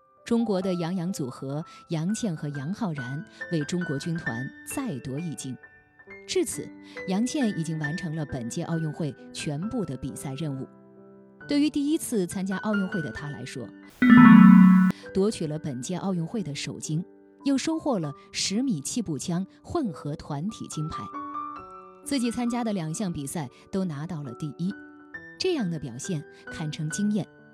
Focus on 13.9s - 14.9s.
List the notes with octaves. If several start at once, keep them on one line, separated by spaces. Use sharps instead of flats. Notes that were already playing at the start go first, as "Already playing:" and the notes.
B3
A3
E3
F#3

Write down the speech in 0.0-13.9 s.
中国的杨洋组合杨倩和杨浩然为中国军团再夺一金。至此，杨倩已经完成了本届奥运会全部的比赛任务。对于第一次参加奥运会的她来说，